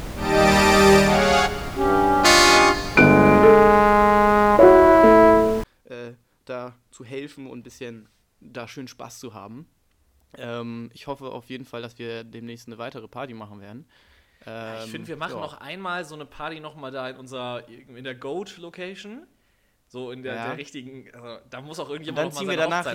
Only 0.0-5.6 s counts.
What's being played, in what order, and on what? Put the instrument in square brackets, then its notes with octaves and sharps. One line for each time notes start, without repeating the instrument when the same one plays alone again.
[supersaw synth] D#2 G3 G4 D#5 A5 D7
G#4 C#5 F5 F#5
[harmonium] G2 C#4 G4
[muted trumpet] B3 [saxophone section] F4 D#5 [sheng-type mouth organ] C#6 D#6
[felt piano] G1 F#6 D7 [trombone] G#3
[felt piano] A4
[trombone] E4 [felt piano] F#4 C#5
[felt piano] A3